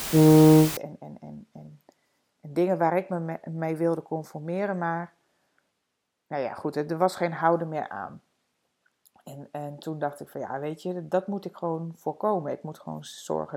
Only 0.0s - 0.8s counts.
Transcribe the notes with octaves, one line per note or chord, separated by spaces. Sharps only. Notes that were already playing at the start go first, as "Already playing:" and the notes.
D#3